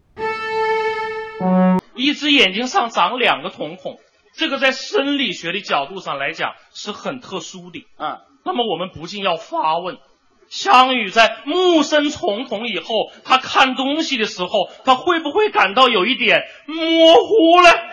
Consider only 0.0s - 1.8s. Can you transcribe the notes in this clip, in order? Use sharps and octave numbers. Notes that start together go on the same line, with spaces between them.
A4
F#3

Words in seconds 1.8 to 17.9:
一只眼睛上长两个瞳孔。这个在生理学的角度上来讲是很特殊的嗯。那么我们不禁要发问：项羽在目生重瞳以后，他看东西的时候，他会不会感到有一点模糊呢？